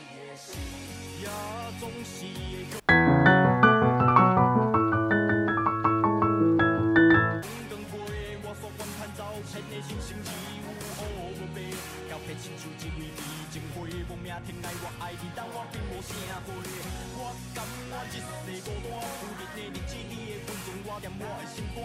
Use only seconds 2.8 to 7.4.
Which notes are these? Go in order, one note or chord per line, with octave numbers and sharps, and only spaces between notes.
E2 G#6 B6
C#3
F#3 F#6 A6
B2
A3 D6 F#6
B2
B2 E6
D6
F#3 C#6 E6
B2 B5 D6
A3
A2 C#6 E6
A2 D6 F#6
G#3 F#6 A6
A2 F#6 A6
A2 E6 G#6
D6
A2 C#6 E6
A2 C#6 E6
G#3 A5 C#6
A2 C#6 E6
E3
A2 E6 G#6
A2
E3 F#6 A6
A6
A2 E6 G#6